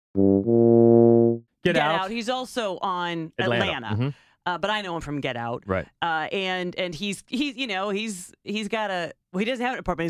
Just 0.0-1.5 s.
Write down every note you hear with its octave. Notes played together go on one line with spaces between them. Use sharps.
G2
A#2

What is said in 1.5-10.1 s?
Get Out. He's also on Atlanta. Atlanta, Mhm. uh, but I know him from Get Out. Right. Uh, and and he's he's you know he's he's got a well, he doesn't have an apartment.